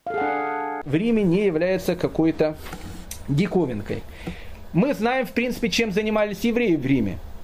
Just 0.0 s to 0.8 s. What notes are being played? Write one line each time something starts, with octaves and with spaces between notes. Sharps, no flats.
D4 G#4 A4 F5 F#5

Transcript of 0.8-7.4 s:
в Риме не является какой-то диковинкой. Мы знаем, в принципе, чем занимались евреи в Риме.